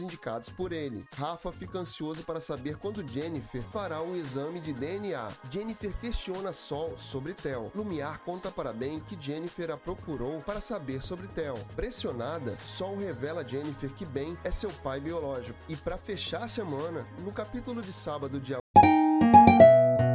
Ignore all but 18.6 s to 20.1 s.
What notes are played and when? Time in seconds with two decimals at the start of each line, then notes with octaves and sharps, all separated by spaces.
18.76 G#5
18.83 D#4 G5
19.21 A#3
19.34 G#5
19.47 G5
19.59 B2 E5
19.99 B2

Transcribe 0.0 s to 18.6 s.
indicados por ele. Rafa fica ansioso para saber quando Jennifer fará o exame de DNA. Jennifer questiona Sol sobre Tel. Lumiar conta para Ben que Jennifer a procurou para saber sobre Tel. Pressionada, Sol revela a Jennifer que Ben é seu pai biológico. E para fechar a semana, semana, no capítulo de sábado, dia